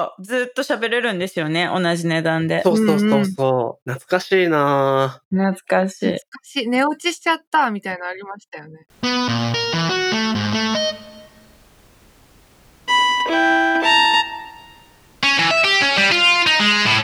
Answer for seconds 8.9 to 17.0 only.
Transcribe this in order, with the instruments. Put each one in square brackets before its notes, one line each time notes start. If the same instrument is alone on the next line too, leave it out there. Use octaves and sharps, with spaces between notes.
[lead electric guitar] B3
A#2
A#4
E3
F#4
A3
G#2
A3
D#5
[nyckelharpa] B5
E4 G5
A5 A#5
[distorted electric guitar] C#4
E3
E5
G4
C#4
G3
F4
D#4
G#3
A2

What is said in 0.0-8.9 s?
ずっと喋れるんですよね。同じ値段で。そうそうそうそう。懐かしいな懐かしい。懐かしい。寝落ちしちゃったみたいなのありましたよね。